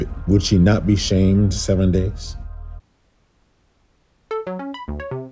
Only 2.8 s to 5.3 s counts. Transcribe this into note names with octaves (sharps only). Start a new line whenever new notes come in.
A4
F#3
C#4
B5
D2
C#5
C3